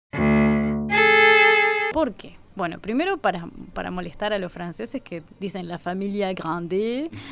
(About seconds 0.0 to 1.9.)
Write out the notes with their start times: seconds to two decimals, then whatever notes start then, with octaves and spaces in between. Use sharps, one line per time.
0.14 D2
0.91 G#4 A4